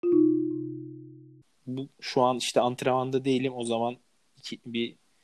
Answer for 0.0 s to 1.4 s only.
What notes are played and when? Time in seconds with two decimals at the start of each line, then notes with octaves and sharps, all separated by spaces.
0.03 F4
0.12 C3 D#4
0.51 C3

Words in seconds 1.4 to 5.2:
bu şu an işte antrenmanda değilim o zaman iki, bir